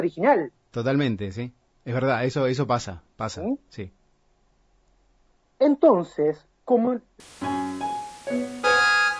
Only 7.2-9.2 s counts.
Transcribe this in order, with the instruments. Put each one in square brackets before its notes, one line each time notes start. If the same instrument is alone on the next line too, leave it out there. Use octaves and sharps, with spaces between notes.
[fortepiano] F#2 G#5
G#5
B3 C#5
[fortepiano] B4 C5 F#5 [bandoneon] G#5 D#6 F6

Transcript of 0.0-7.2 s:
original. Totalmente, sí. Es verdad, eso, eso pasa, pasa, sí. Entonces, como...